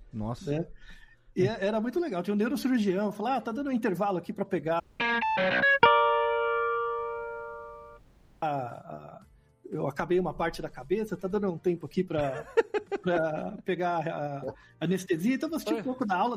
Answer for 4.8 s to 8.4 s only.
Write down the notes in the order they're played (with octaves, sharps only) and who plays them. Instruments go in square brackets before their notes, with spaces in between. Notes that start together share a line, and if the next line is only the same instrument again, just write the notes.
[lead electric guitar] A#3
A5
F#3
B1
C#5
[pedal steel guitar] A#4 D5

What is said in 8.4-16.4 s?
a- Eu acabei uma parte da cabeça, tá dando um tempo aqui para pegar a anestesia, então eu vou assistir um pouco da aula.